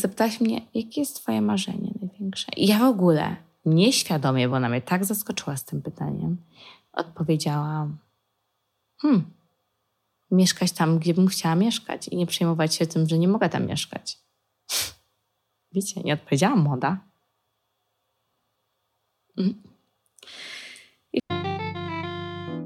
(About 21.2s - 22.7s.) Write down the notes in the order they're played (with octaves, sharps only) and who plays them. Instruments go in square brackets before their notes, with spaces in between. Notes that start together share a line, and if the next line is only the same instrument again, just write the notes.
[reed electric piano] G2 D3 F3 [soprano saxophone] F4
[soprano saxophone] G4
A4
F4
E4
F4
[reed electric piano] E3 B3 D4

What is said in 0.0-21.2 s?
zapytałaś mnie, jakie jest twoje marzenie największe? I ja w ogóle, nieświadomie, bo ona mnie tak zaskoczyła z tym pytaniem, odpowiedziałam, hmm, mieszkać tam, gdzie bym chciała mieszkać i nie przejmować się tym, że nie mogę tam mieszkać. Wiecie, nie odpowiedziałam moda. Mm. I